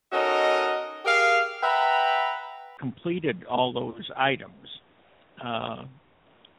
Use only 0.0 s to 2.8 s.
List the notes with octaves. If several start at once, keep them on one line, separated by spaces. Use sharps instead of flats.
C#4 D#4 F#4 A4 A#4 D#5
G4 G#4 A#4 F5
B4 E5 F#5 G5 A#5 B5